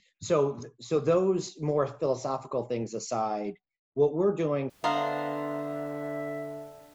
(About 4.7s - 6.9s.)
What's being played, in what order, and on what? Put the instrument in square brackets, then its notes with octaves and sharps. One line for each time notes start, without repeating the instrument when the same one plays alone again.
[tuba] D3 [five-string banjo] B3 F5 [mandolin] D4 C5 A#5 [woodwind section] E5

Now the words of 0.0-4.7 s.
so so those more philosophical things aside, what we're doing.